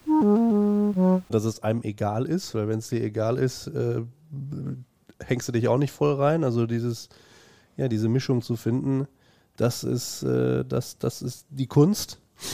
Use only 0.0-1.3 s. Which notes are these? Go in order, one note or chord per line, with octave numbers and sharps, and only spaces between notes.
D#4
G#3
A#3
G#3
F#3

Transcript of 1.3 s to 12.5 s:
dass es einem egal ist, weil wenn es dir egal ist, äh, hängst du dich auch nicht voll rein. Also dieses, ja, diese Mischung zu finden, das ist, äh, das, das ist die Kunst,